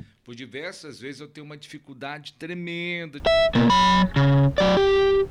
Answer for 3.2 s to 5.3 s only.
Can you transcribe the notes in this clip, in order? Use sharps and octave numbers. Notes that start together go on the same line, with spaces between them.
E5
B2 A#3
F#3 B5
C#3
F#3 D5
G4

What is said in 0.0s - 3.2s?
por diversas vezes eu tenho uma dificuldade tremenda